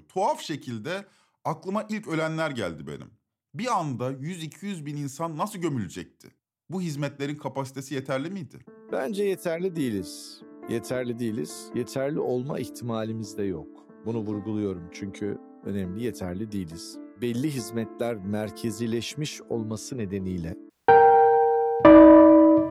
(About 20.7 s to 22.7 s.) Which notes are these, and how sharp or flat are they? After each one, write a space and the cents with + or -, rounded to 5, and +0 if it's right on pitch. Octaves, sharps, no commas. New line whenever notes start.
A#4 +0 G5 +0
D#4 +40 D5 +0 B5 +0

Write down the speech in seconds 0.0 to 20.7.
Tuhaf şekilde aklıma ilk ölenler geldi benim. Bir anda 100-200 bin insan nasıl gömülecekti? Bu hizmetlerin kapasitesi yeterli miydi? Bence yeterli değiliz. Yeterli değiliz. Yeterli olma ihtimalimiz de yok. Bunu vurguluyorum çünkü önemli yeterli değiliz. Belli hizmetler merkezileşmiş olması nedeniyle